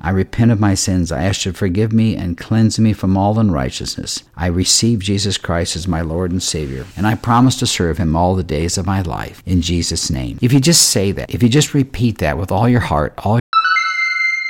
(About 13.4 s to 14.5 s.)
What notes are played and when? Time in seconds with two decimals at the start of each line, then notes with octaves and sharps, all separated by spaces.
13.53 E6
13.64 F#6
13.76 C7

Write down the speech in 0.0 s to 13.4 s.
I repent of my sins. I ask you to forgive me and cleanse me from all unrighteousness. I receive Jesus Christ as my Lord and Savior, and I promise to serve him all the days of my life in Jesus' name. If you just say that, if you just repeat that with all your heart, all